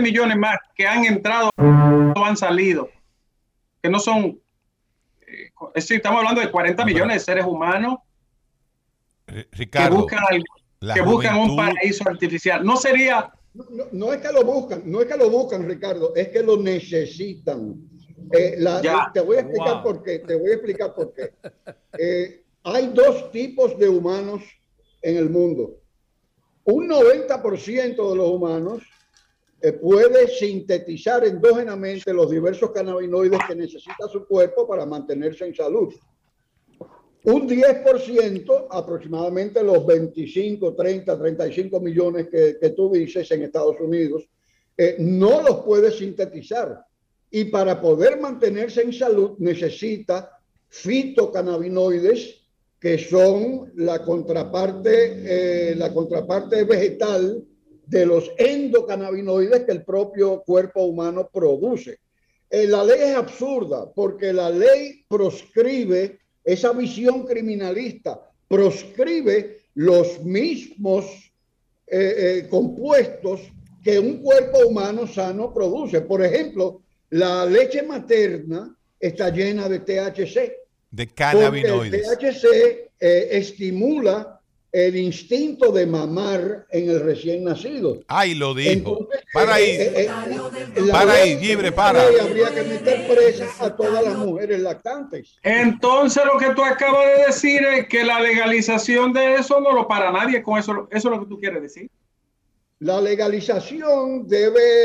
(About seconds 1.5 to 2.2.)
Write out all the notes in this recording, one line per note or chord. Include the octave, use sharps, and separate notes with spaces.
D3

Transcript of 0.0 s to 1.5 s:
millones más que han entrado